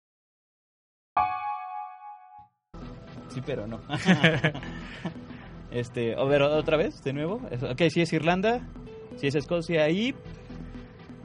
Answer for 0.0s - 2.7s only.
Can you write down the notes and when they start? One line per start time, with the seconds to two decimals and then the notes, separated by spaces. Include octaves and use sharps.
1.17 F#5 G#5 C#6 D6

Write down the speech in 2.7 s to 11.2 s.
Sí, pero no. este, a ver, otra vez, de nuevo. Ok, si es Irlanda, si es Escocia y